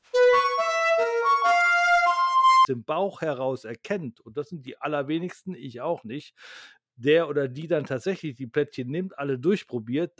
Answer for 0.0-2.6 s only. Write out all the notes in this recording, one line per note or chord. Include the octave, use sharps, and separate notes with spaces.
B4
C#6
E5
A#4
C#6
F5
C6
C6